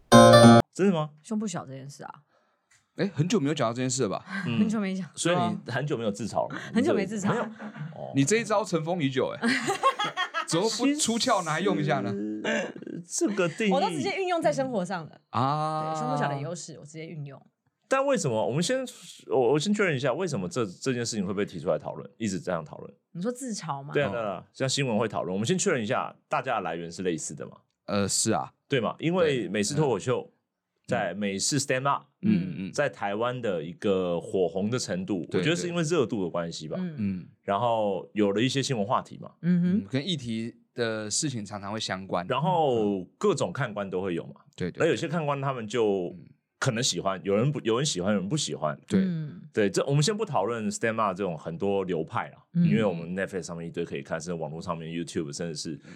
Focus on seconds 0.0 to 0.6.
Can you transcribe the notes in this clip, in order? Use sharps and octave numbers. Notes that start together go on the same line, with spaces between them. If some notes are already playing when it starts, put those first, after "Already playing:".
A#2 C5
D5
A#2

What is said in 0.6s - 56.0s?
真的吗？胸部小这件事啊，哎，很久没有讲到这件事了吧？很久没讲，所以你很久没有自嘲了，很久没自嘲。你这一招尘封已久，哎，怎么不出鞘拿来用一下呢？这个定义我都直接运用在生活上了啊，对，胸部小的优势我直接运用。但为什么？我们先我我先确认一下，为什么这这件事情会被提出来讨论，一直这样讨论？你说自嘲吗？对啊，对啊，像新闻会讨论，我们先确认一下，大家的来源是类似的吗？呃，是啊，对嘛？因为美式脱口秀 在美式 stand up，嗯嗯，在台湾的一个火红的程度，我觉得是因为热度的关系吧，嗯，然后有了一些新闻话题嘛，嗯哼，跟议题的事情常常会相关，然后各种看官都会有嘛，对对，那有些看官他们就 可能喜欢，有人不有人喜欢，有人不喜欢，对。对，这我们先不讨论 stand up 这种很多流派了，因为我们 Netflix 上面一堆可以看，甚至网络上面 YouTube，甚至是